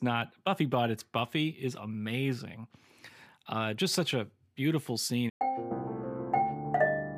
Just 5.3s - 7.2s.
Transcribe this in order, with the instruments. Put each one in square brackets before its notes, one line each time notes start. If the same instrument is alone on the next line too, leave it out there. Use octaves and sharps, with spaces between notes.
[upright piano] C4 [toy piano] G5
[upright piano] A#2
C2
A3
C4
A#2
[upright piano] D2 [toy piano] G5
[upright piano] D3
D2
[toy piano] F5
[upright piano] G3 [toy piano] D#5